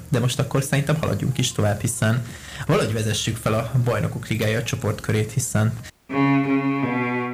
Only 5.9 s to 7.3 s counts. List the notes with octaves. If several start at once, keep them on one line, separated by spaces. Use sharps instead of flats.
C#3
C#3
B2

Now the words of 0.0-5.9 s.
De most akkor szerintem haladjunk is tovább, hiszen valahogy vezessük fel a bajnokok ligája csoportkörét, hiszen